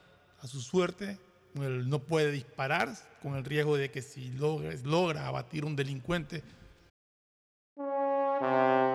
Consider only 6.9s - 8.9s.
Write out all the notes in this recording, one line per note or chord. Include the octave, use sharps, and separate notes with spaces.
C#4
C3